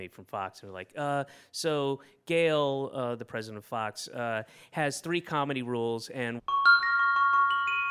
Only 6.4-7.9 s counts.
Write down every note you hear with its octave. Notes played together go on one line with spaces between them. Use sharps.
C#6
F6
A#6
C#6
C#6
C#6
F#7
D#7